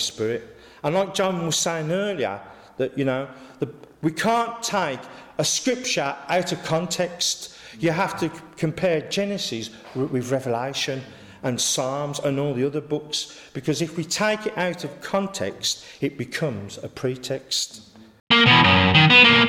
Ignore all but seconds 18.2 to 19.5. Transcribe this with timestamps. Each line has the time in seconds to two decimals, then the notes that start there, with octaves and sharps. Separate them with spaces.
18.31 A#3
18.46 B2 E3
18.64 F#2
18.94 D#3
19.10 B3
19.24 B1 A#3